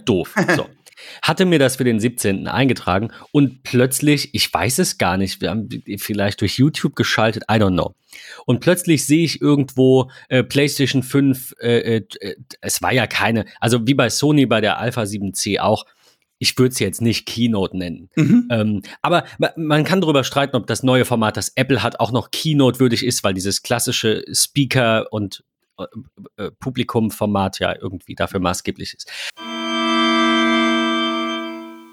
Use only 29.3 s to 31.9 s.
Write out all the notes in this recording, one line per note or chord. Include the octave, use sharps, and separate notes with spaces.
A#3 E4 D6 G6